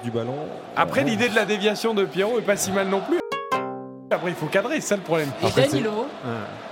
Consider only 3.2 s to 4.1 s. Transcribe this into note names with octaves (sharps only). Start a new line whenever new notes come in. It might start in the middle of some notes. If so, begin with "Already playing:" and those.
Already playing: G#4 A#4
C#5
C3 G3 C4 C5